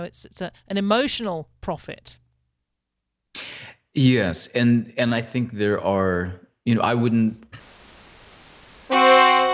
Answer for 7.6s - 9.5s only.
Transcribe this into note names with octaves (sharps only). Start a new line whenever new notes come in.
C4 F#4 C5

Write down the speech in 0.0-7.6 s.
it's it's a, an emotional profit. Yes and and I think there are you know, I wouldn't,